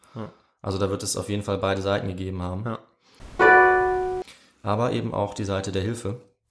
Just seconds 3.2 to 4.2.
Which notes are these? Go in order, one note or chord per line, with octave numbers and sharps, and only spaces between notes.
F#4 B4 D5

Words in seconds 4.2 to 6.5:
Aber eben auch die Seite der Hilfe.